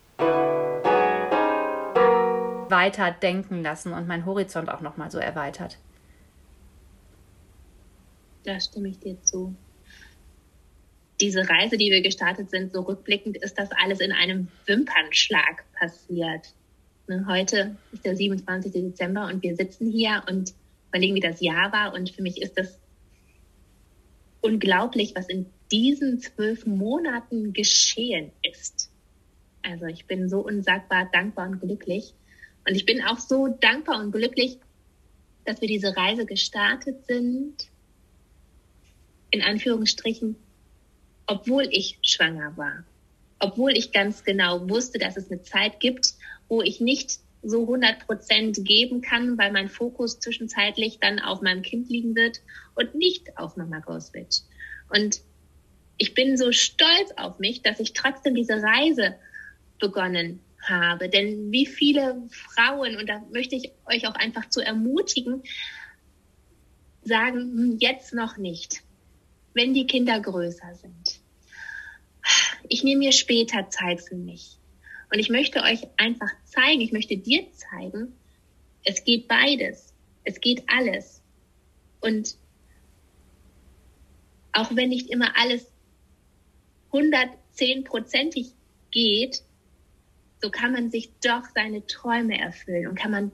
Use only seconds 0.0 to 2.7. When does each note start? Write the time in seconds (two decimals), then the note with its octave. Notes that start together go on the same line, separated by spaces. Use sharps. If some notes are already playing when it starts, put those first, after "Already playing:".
0.19 B2 D3 E4 B4
0.84 G#2 F#3 B3 C#4 G#4
1.31 G3 C#4 D#4 G#4 C5
1.95 F#3 A#3 A#4 B4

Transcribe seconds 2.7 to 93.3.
weiter denken lassen und mein Horizont auch nochmal so erweitert. Da stimme ich dir zu. Diese Reise, die wir gestartet sind, so rückblickend, ist das alles in einem Wimpernschlag passiert. Ne, heute ist der 27. Dezember und wir sitzen hier und überlegen, wie das Jahr war. Und für mich ist das unglaublich, was in diesen zwölf Monaten geschehen ist. Also ich bin so unsagbar dankbar und glücklich. Und ich bin auch so dankbar und glücklich, dass wir diese Reise gestartet sind, in Anführungsstrichen, obwohl ich schwanger war. Obwohl ich ganz genau wusste, dass es eine Zeit gibt, wo ich nicht so 100 Prozent geben kann, weil mein Fokus zwischenzeitlich dann auf meinem Kind liegen wird und nicht auf Mama Go Switch. Und ich bin so stolz auf mich, dass ich trotzdem diese Reise begonnen habe. Denn wie viele Frauen, und da möchte ich euch auch einfach zu ermutigen, sagen, hm, jetzt noch nicht, wenn die Kinder größer sind. Ich nehme mir später Zeit für mich. Und ich möchte euch einfach zeigen, ich möchte dir zeigen, es geht beides. Es geht alles. Und auch wenn nicht immer alles 110-prozentig geht, so kann man sich doch seine Träume erfüllen und kann man